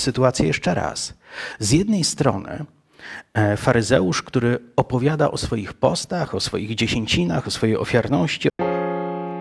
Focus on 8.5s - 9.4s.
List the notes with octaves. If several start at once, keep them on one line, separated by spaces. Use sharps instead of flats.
F3 C#4 G#4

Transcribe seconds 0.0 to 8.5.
sytuację jeszcze raz. Z jednej strony e, faryzeusz, który opowiada o swoich postach, o swoich dziesięcinach, o swojej ofiarności,